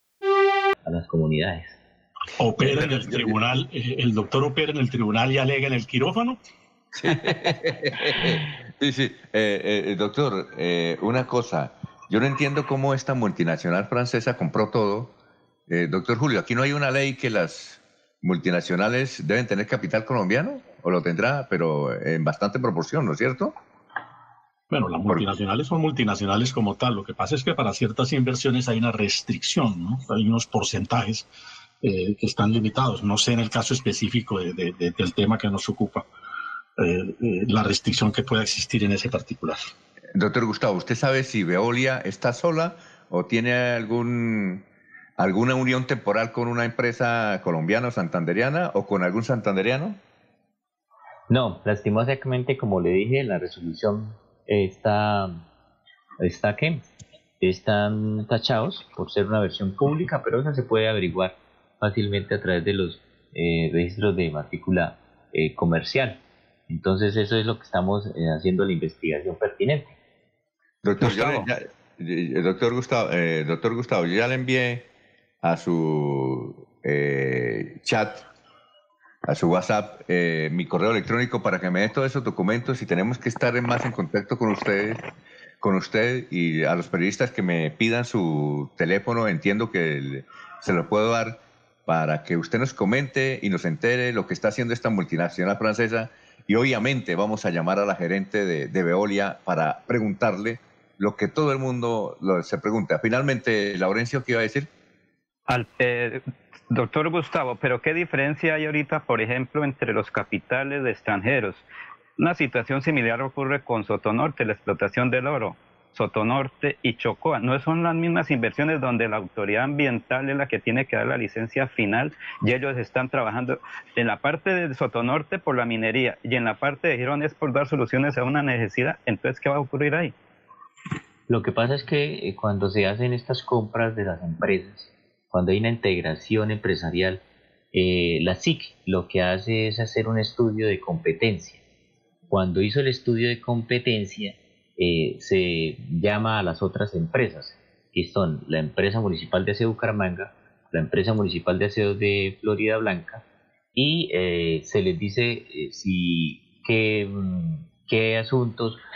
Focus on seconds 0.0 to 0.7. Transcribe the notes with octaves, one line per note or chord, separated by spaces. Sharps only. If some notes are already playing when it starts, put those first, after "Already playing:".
G4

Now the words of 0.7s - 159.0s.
a las comunidades. ¿Opera en el tribunal, eh, el doctor opera en el tribunal y alega en el quirófano? Sí, sí. Eh, doctor, una cosa, yo no entiendo cómo esta multinacional francesa compró todo. Eh, doctor Julio, aquí no hay una ley que las multinacionales deben tener capital colombiano, o lo tendrá, pero en bastante proporción, ¿no es cierto? Bueno, las multinacionales son multinacionales como tal. Lo que pasa es que para ciertas inversiones hay una restricción, ¿no? Hay unos porcentajes eh, que están limitados. No sé en el caso específico del tema que nos ocupa, eh, la restricción que pueda existir en ese particular. Doctor Gustavo, ¿usted sabe si Veolia está sola o tiene algún alguna unión temporal con una empresa colombiana o santanderiana o con algún santanderiano? No, lastimosamente, como le dije, la resolución está, está ¿qué? están tachados por ser una versión pública, pero eso se puede averiguar fácilmente a través de los eh, registros de matrícula eh, comercial. Entonces eso es lo que estamos eh, haciendo la investigación pertinente. Doctor, Gustavo. Ya, doctor, Gustavo, eh, doctor Gustavo, yo ya le envié a su eh, chat, a su WhatsApp, eh, mi correo electrónico para que me dé todos esos documentos y tenemos que estar más en contacto con ustedes, con usted y a los periodistas que me pidan su teléfono, entiendo que se lo puedo dar para que usted nos comente y nos entere lo que está haciendo esta multinacional francesa y obviamente vamos a llamar a la gerente de, de Veolia para preguntarle lo que todo el mundo se pregunta. Finalmente, Laurencio, ¿qué iba a decir? Al, eh, doctor Gustavo, pero ¿qué diferencia hay ahorita, por ejemplo, entre los capitales extranjeros? Una situación similar ocurre con Sotonorte, la explotación del oro. Sotonorte y Chocoa. No son las mismas inversiones donde la autoridad ambiental es la que tiene que dar la licencia final y ellos están trabajando en la parte de Sotonorte por la minería y en la parte de Girón es por dar soluciones a una necesidad. Entonces, ¿qué va a ocurrir ahí? Lo que pasa es que eh, cuando se hacen estas compras de las empresas, cuando hay una integración empresarial, eh, la SIC lo que hace es hacer un estudio de competencia. Cuando hizo el estudio de competencia, eh, se llama a las otras empresas, que son la empresa municipal de aseo Bucaramanga, la empresa municipal de aseo de Florida Blanca, y se les dice si qué, mm, qué asuntos